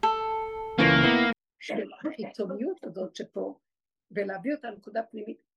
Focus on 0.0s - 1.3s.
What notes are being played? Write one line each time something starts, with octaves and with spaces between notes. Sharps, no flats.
A4
C#2 E3 A#3 C#4
B3 E4